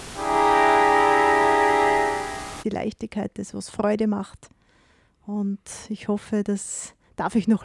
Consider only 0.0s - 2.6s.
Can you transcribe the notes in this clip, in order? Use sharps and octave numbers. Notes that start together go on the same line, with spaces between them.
D4 E4 G4 G#4 E5 A#5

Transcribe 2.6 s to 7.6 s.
die Leichtigkeit, das, was Freude macht. Und ich hoffe, das darf ich noch